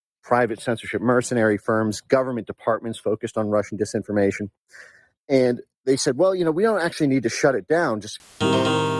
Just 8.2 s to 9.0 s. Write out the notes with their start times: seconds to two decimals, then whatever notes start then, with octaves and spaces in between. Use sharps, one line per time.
8.41 A2 D#3 G3 C4 E4 G4
8.53 C3
8.65 D#3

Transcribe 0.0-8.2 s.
private censorship mercenary firms, government departments focused on Russian disinformation. And they said, well, you know, we don't actually need to shut it down just